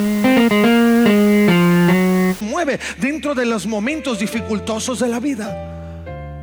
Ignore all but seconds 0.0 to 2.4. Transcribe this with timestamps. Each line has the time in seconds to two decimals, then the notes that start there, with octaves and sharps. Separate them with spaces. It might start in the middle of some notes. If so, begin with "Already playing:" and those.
Already playing: G#3
0.24 C4
0.37 A#3
0.51 G#3
0.64 A#3
1.06 G#3
1.48 F3
1.88 F#3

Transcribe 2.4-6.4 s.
mueve dentro de los momentos dificultosos de la vida.